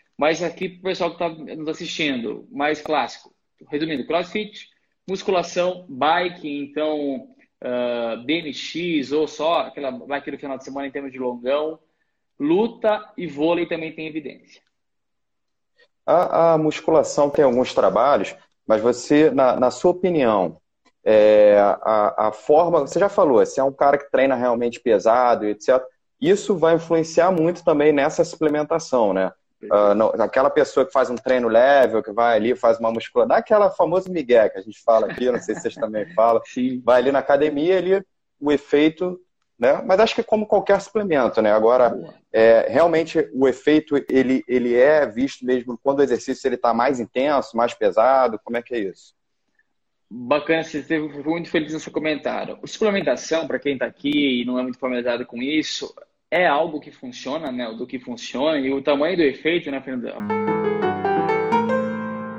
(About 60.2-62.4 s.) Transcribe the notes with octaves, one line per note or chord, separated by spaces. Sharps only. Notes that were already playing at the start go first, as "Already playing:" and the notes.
Already playing: G#2
A4
E3 A4
G#4
G2 F#4
G4
E3
A4
A2 A#4
C5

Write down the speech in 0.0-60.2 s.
Mas aqui, pro pessoal que está nos assistindo, mais clássico. Resumindo, crossfit, musculação, bike, então ah, BMX ou só aquela bike do final de semana em termos de longão. Luta e vôlei também tem evidência. A, a musculação tem alguns trabalhos, mas você, na, na sua opinião, é, a, a forma, você já falou, se é um cara que treina realmente pesado, etc., isso vai influenciar muito também nessa suplementação, né? Uh, não, aquela pessoa que faz um treino leve, que vai ali, faz uma musculação, dá aquela famosa migué que a gente fala aqui, não sei se vocês também falam, Sim. vai ali na academia, ali, o efeito, né? Mas acho que é como qualquer suplemento, né? Agora, é, realmente o efeito, ele, ele é visto mesmo quando o exercício ele está mais intenso, mais pesado, como é que é isso? Bacana, você esteve muito feliz no seu comentário. Suplementação, para quem está aqui e não é muito familiarizado com isso, é algo que funciona, né, do que funciona, e o tamanho do efeito, né, a